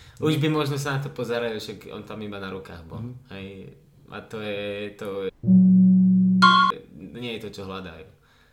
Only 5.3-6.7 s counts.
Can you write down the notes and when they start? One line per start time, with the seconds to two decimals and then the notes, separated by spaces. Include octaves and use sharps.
5.43 A#2 F#3
6.42 C6 C#6 F6